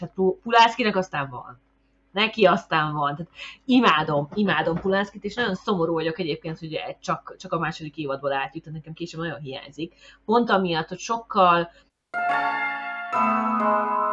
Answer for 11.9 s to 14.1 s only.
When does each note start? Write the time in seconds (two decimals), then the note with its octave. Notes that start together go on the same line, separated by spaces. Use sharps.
12.14 F5 A5
12.29 C#4 F5 A5
13.12 A3 B3 E6
13.60 G#3